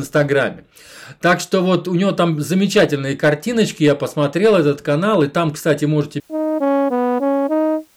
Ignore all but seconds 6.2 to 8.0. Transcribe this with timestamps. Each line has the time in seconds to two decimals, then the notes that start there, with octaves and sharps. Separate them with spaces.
6.31 D#4
6.60 C#4
6.90 B3
7.20 C#4
7.50 D#4